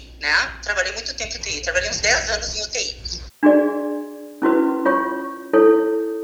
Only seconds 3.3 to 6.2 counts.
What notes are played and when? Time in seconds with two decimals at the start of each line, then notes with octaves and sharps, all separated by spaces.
3.43 D4 F#4 G#4 D5
4.42 C#4 E4 F#4 B4
4.85 F4 C#5 C#6
5.53 E4 A4 C#5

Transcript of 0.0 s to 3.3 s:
né? Trabalhei muito tempo em UTI, trabalhei uns 10 anos em UTI.